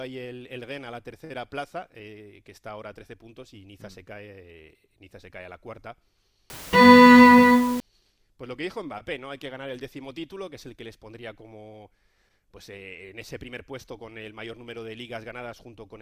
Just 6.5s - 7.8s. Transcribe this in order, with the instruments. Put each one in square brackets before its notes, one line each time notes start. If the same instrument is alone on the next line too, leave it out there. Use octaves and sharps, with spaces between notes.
[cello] B3 B4